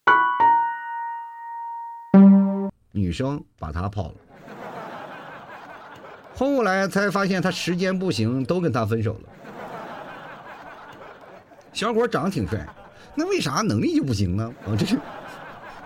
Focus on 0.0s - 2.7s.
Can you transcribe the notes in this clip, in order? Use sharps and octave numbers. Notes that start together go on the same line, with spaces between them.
B5 C#6 F#6
A#5
G3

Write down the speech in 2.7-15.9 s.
女生把他泡了。后来才发现他时间不行，都跟他分手了。小伙长得挺帅，那为啥能力就不行呢？啊，这是。